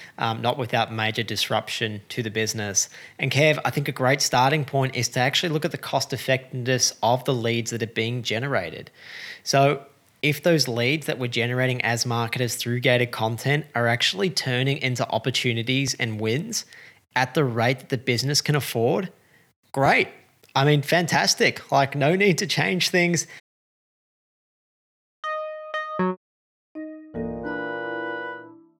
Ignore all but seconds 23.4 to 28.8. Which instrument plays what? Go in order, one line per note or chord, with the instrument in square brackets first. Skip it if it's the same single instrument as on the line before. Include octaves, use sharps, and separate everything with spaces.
[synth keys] D#5
D#5
F#3
[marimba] D#4 [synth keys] D#5
[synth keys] B1 G2 D#5 [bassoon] A#2 [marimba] E3 A#3 A4
[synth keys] D4 E4 [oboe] B4 [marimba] A#5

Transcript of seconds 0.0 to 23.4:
um, not without major disruption to the business. And Kev, I think a great starting point is to actually look at the cost effectiveness of the leads that are being generated. So if those leads that we're generating as marketers through gated content are actually turning into opportunities and wins at the rate that the business can afford, great. I mean, fantastic. Like, no need to change things.